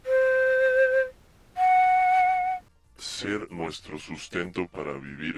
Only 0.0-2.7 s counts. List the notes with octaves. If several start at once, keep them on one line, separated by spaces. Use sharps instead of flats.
C5
F#5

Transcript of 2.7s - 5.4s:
ser nuestro sustento para vivir